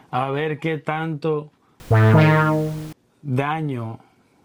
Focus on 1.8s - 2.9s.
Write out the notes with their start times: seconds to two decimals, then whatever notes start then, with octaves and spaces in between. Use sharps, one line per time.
1.90 A2
2.02 A2
2.13 D#3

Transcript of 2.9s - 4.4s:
daño